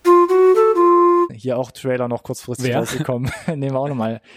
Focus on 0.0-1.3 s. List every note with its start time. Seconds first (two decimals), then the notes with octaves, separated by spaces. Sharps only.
0.05 F4
0.29 F#4
0.55 A4
0.75 F4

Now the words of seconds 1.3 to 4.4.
Hier auch Trailer noch kurzfristig Wer? rausgekommen. Nehmen wir auch nochmal